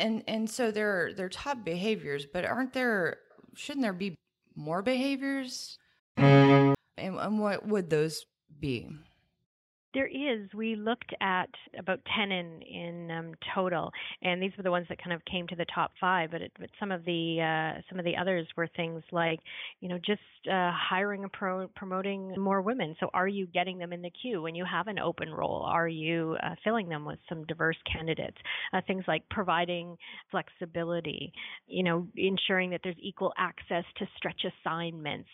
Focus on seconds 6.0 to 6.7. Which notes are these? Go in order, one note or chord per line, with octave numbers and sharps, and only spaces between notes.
C#3